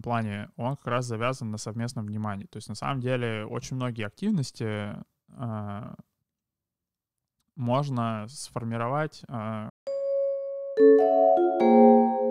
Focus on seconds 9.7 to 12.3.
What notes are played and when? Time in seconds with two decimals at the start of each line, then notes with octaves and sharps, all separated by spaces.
9.87 C#5
10.77 C#4 A4
10.99 C#5 E5 F#5
11.37 F4
11.60 A#3 G#4 C5 G5